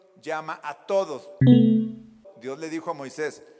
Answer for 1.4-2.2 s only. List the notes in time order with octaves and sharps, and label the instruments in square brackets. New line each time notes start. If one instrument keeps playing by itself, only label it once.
[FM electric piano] C3
B3
A3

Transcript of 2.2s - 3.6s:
Dios le dijo a Moisés,